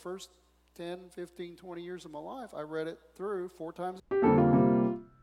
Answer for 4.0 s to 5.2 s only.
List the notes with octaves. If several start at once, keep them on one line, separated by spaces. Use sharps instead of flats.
G4
F2 D3 G3 A#3 A4
F4
C3 G3 A#3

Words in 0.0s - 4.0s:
first 10, 15, 20 years of my life, I read it through four times